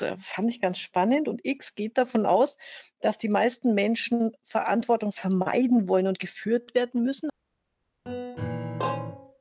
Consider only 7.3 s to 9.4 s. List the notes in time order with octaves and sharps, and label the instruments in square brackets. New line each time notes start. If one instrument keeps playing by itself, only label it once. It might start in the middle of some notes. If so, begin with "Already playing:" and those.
[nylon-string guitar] B3
A#2 D#3 E3
[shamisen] C#4 C5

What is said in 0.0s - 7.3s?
Äh, fand ich ganz spannend und X geht davon aus, dass die meisten Menschen Verantwortung vermeiden wollen und geführt werden müssen.